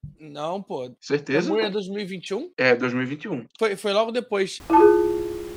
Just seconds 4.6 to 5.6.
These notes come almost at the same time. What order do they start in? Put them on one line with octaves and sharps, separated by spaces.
E4 A5 F4 G#4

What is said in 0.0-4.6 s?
Não, pô. Certeza? Demur é 2021? É, 2021. Foi, foi logo depois.